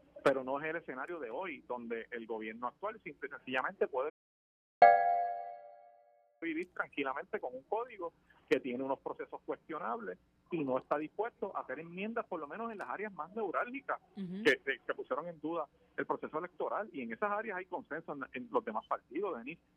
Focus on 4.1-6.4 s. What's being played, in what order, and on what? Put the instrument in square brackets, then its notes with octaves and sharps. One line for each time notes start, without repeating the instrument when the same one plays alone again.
[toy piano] B4 D5 F5 G5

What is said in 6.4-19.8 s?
vivir tranquilamente con un código que tiene unos procesos cuestionables y no está dispuesto a hacer enmiendas, por lo menos en las áreas más neurálgicas que, que, pusieron en duda el proceso electoral. Y en esas áreas hay consenso en, los demás partidos, Denis.